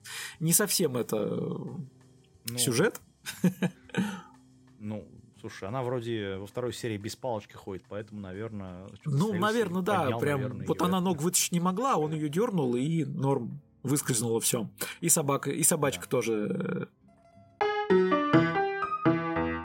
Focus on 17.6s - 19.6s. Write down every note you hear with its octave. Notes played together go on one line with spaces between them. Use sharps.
G#4
F#3
D4
E3
G4
D#6
E3
E2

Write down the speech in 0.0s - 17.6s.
не совсем это ну, сюжет. Ну, слушай, она вроде во второй серии без палочки ходит, поэтому, наверное... Ну, наверное, да, прям наверное, вот её она ног вытащить не могла, он ее дернул и норм выскользнуло все. И собака, и собачка Да. тоже.